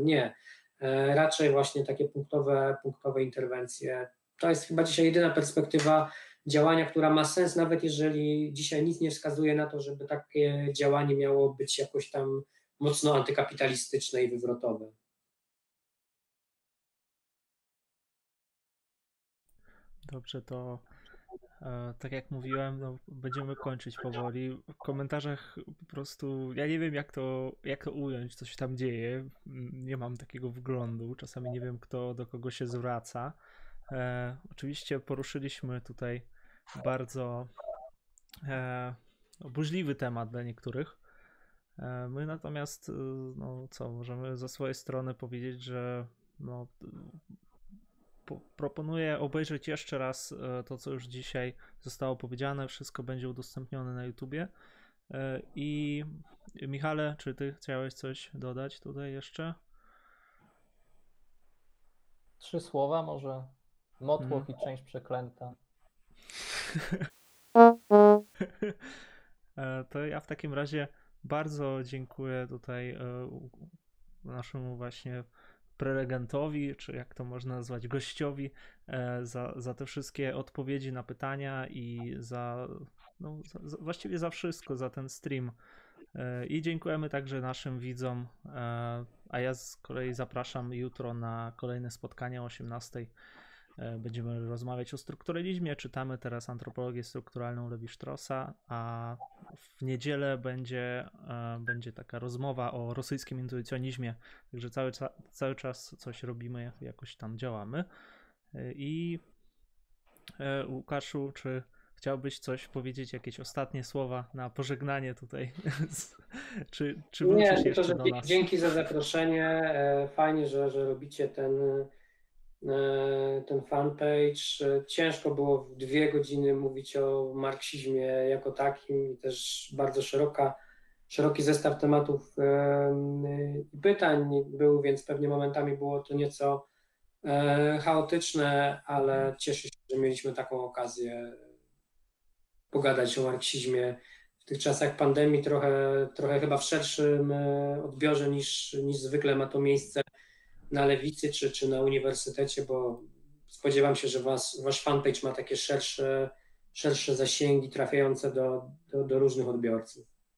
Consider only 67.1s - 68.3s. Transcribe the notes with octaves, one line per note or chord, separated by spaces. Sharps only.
A#3
G#3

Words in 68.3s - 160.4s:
to ja w takim razie bardzo dziękuję tutaj e, naszemu właśnie prelegentowi, czy jak to można nazwać, gościowi, e, za, za te wszystkie odpowiedzi na pytania i za, no, za, właściwie za wszystko, za ten stream. E, I dziękujemy także naszym widzom, a ja z kolei zapraszam jutro na kolejne spotkanie o 18 E, będziemy rozmawiać o strukturalizmie. Czytamy teraz antropologię strukturalną Lewi Straussa, a w niedzielę będzie, e, będzie taka rozmowa o rosyjskim intuicjonizmie. Także cały, cały czas coś robimy, jakoś tam działamy. E, I Łukaszu, czy chciałbyś coś powiedzieć, jakieś ostatnie słowa na pożegnanie tutaj? czy, czy wrócisz Nie, jeszcze to, do nas? Dzięki za zaproszenie. Fajnie, że, że robicie ten E, ten fanpage. E, ciężko było w dwie godziny mówić o marksizmie jako takim i też bardzo szeroka, szeroki zestaw tematów e, i pytań był, więc pewnie momentami było to nieco chaotyczne, ale cieszę się, że mieliśmy taką okazję pogadać o marksizmie w tych czasach pandemii trochę, trochę chyba w szerszym e, odbiorze niż, niż zwykle ma to miejsce na lewicy czy, czy na uniwersytecie, bo spodziewam się, że was, wasz fanpage ma takie szersze, szersze zasięgi trafiające do, do, do różnych odbiorców.